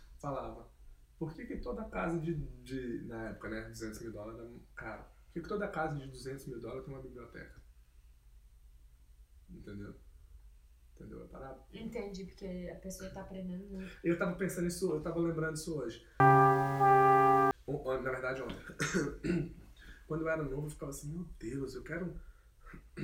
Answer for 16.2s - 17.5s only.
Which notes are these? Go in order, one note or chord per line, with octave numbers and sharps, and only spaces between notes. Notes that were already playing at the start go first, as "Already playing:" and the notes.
Already playing: C#3 G4
G4